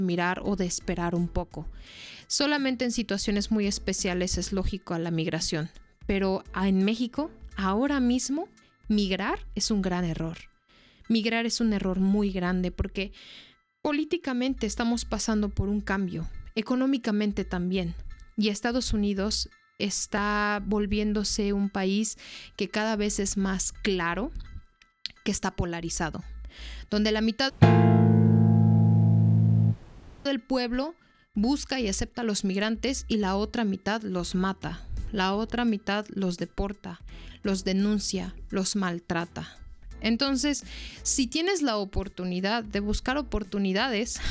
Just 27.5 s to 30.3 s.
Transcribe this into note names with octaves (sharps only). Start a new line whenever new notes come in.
A2 E3 A3 A#3 F4